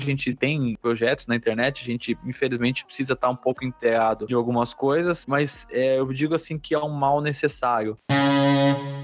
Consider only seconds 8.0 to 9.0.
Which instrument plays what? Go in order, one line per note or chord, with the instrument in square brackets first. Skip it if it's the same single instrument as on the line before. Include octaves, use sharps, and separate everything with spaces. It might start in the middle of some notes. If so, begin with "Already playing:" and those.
[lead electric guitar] C#3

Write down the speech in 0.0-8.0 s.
gente tem projetos na internet, a gente infelizmente precisa estar um pouco inteirado de algumas coisas, mas é, eu digo assim que é um mal necessário.